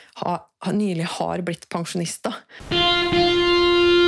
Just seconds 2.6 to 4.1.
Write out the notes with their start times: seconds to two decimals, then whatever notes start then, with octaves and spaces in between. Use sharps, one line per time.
2.72 F4
3.13 F4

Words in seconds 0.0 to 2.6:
har, nylig har blitt pensjonister,